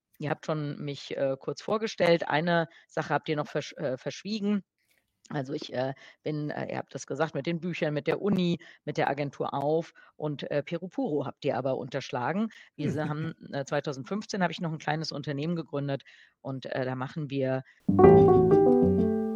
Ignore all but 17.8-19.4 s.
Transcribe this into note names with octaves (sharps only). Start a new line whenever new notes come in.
G2
F#4
A1 G4
A1
F#4
A1
D#3 G4
B3
F#2
A3